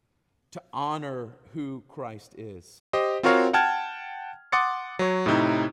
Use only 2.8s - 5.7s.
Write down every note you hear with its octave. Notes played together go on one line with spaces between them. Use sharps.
G4 C5 D#5
C4 F4 F#4 A#4 C#5 F5
F#5 G5 A5 F6 G#6
F#5 C6 D6 D#6 A6 C#7
F#3 C#5
A2 C3 D#4 E4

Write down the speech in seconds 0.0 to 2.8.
to honor who Christ is.